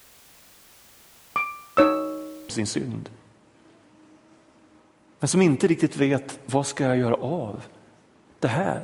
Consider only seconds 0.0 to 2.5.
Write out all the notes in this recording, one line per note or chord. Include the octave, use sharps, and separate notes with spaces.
D6
D#4 C#5 E6